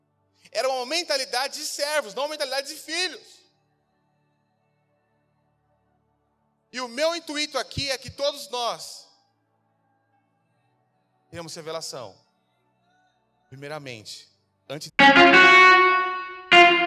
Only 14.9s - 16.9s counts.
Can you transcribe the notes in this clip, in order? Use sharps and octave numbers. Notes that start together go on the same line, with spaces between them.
C#4
F4
F#4
F4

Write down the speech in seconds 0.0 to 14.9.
Era uma mentalidade de servos, não uma mentalidade de filhos. E o meu intuito aqui é que todos nós tenhamos revelação. Primeiramente, antes